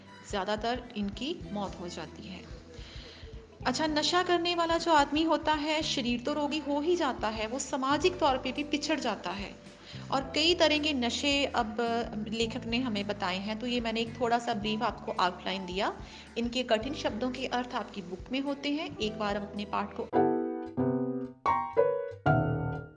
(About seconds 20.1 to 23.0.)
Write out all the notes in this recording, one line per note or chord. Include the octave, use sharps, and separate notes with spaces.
B3 E4 G4 A4 F#5 A5
C3 B3
G5 A#5 C6 C#6
A#4 B4 C#5
D#1 B1 E5 F#5 F6